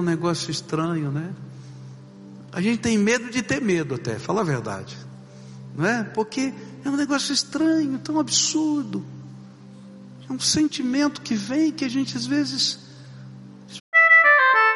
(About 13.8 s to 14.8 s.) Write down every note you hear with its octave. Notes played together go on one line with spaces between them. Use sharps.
E5
E5
D5
C5
A4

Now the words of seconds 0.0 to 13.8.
negócio estranho, né? A gente tem medo de ter medo até, fala a verdade. Não é? Porque é um negócio estranho, tão absurdo. É um sentimento que vem que a gente às vezes diz,